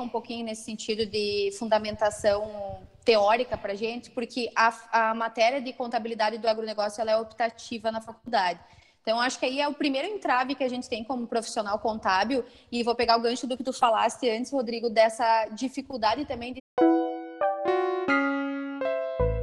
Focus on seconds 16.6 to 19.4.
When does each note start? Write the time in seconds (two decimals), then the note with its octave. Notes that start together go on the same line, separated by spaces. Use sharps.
16.78 E4 B4 F#5
17.41 D5 G5
17.65 F4 F#4
18.08 C#4 D#6 F6 B6 C7
18.81 C5 E5
19.19 A1 B4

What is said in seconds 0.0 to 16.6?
um pouquinho nesse sentido de fundamentação teórica para gente, porque a, a matéria de contabilidade do agronegócio ela é optativa na faculdade. Então, acho que aí é o primeiro entrave que a gente tem como profissional contábil, e vou pegar o gancho do que tu falaste antes, Rodrigo, dessa dificuldade também de